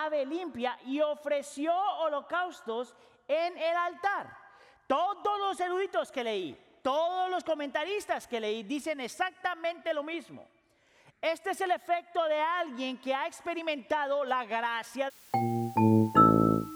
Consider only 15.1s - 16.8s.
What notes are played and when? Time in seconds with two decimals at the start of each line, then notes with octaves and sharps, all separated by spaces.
15.34 A#2 G5
15.77 A2 A5
16.15 A1 D#4 E6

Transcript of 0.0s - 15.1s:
ave limpia y ofreció holocaustos en el altar. Todos los eruditos que leí, todos los comentaristas que leí dicen exactamente lo mismo. Este es el efecto de alguien que ha experimentado la gracia